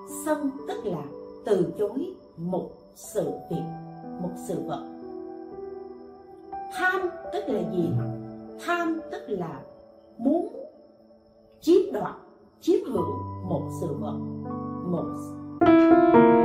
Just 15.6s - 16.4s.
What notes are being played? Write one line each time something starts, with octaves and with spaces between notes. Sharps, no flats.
F4
E4
F4
A#3